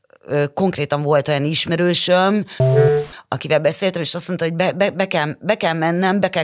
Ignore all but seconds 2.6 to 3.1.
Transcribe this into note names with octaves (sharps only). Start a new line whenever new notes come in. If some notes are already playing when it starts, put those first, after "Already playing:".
Already playing: C3
D3